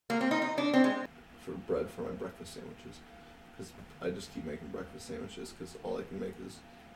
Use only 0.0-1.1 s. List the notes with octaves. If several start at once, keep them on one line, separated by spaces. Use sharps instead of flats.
A#3
C4
D#4
D#4
D4
C4
G#3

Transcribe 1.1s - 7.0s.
for bread for my breakfast sandwiches. Because I just keep making breakfast sandwiches because all I can make is